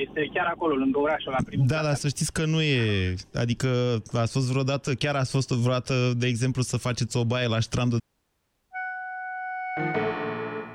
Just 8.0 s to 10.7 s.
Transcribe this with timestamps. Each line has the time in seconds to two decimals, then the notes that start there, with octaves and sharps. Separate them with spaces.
8.74 F#5
9.77 D#3 F3
9.94 A#1 A3